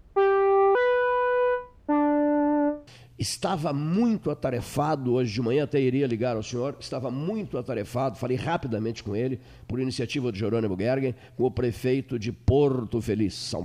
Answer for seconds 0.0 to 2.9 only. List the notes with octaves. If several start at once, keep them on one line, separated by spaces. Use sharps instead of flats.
G4
B4
D4